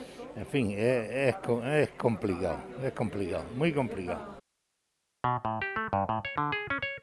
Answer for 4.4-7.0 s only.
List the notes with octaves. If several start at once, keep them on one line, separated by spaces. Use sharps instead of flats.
B2
A2
G4
A3
G2
A2
C#5
D3
G#4
C#4
C#5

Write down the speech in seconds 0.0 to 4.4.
en fin, es, es complicado, es complicado, muy complicado.